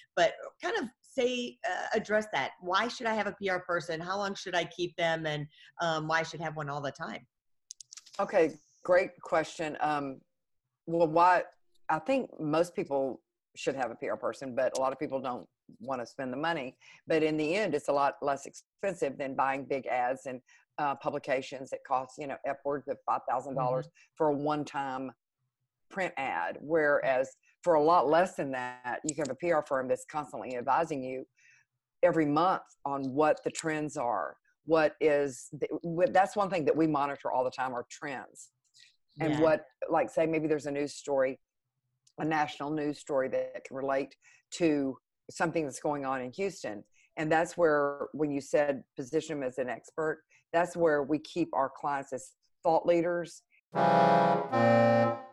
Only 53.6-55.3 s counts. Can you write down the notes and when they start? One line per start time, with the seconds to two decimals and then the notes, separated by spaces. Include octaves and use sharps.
53.75 C#3 E3 F3 G3
54.51 A#2 C4